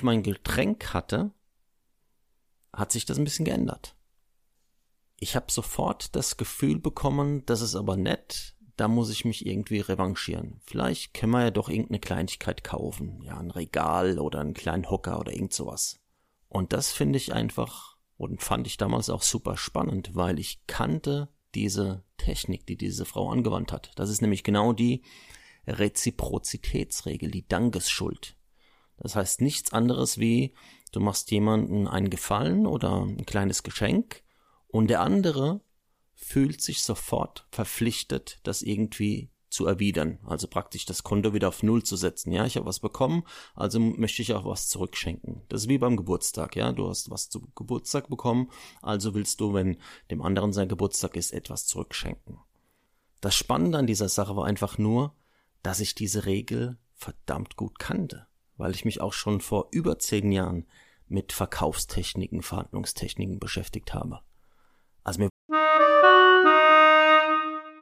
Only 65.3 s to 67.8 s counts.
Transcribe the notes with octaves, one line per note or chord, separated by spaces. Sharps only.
D#4
D5
F#4
D#4